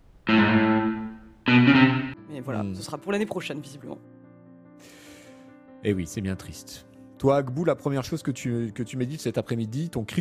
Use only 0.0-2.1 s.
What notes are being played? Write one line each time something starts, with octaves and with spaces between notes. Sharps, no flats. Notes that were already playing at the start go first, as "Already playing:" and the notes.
A2
G#2
A2
B2
C#3
C3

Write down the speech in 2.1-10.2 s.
Mais voilà, mmh. ce sera pour l'année prochaine, visiblement. Et eh oui, c'est bien triste. Toi, Agbou, la première chose que tu, que tu m'as dit cet après-midi, ton cri